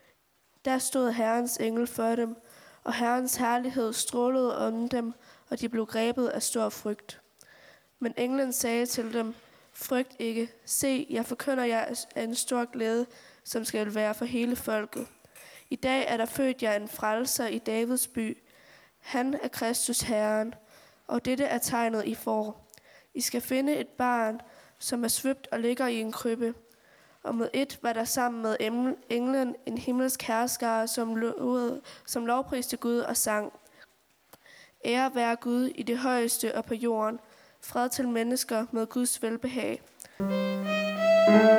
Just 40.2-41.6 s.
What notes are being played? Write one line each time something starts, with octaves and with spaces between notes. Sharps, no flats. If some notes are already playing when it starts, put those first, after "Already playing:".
Already playing: G3
C5
D#5
E5
G#3
A3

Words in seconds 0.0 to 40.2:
Der stod Herrens engel for dem, og Herrens herlighed strålede om dem, og de blev grebet af stor frygt. Men englen sagde til dem, frygt ikke, se, jeg forkynder jer af en stor glæde, som skal være for hele folket. I dag er der født jer en frelser i Davids by. Han er Kristus Herren, og dette er tegnet i for. I skal finde et barn, som er svøbt og ligger i en krybbe. Og med et var der sammen med englen en himmelsk herskare, som, lovede, som lovpriste Gud og sang. Ære være Gud i det højeste og på jorden. Fred til mennesker med Guds velbehag.